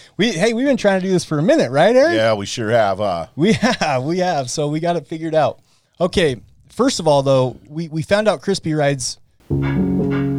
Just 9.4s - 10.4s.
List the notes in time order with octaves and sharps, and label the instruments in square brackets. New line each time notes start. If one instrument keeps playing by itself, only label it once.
[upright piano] C#2
C#3 F#3
C#3